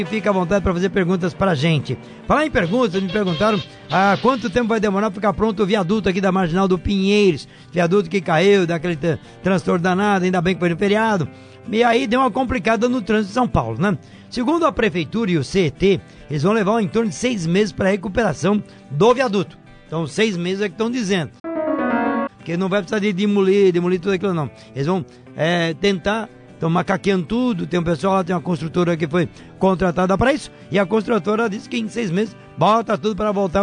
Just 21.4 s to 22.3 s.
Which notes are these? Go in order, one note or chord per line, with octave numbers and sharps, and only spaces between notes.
E4
D#4
C#4
B3
A#3
C#4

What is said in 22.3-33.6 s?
Porque não vai precisar de demolir, demolir tudo aquilo, não. Eles vão é, tentar Estão macaqueando tudo, tem um pessoal lá, tem uma construtora que foi contratada para isso, e a construtora disse que em seis meses bota tudo para voltar